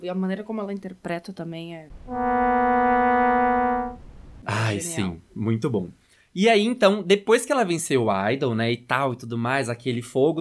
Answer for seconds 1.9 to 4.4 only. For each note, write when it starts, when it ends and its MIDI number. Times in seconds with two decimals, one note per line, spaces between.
2.09 3.93 58
2.09 3.93 59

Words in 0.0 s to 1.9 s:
a maneira como ela interpreta também é.